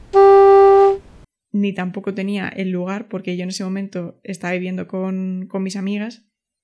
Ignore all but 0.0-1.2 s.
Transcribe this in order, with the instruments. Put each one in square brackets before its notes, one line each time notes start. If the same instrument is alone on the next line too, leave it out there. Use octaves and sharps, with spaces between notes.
[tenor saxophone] G4